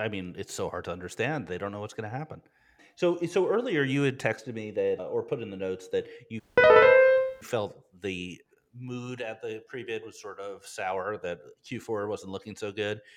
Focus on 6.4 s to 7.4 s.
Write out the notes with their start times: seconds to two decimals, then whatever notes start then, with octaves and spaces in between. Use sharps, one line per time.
6.58 B4
6.64 D#5
6.70 A4
6.76 B4
6.82 C5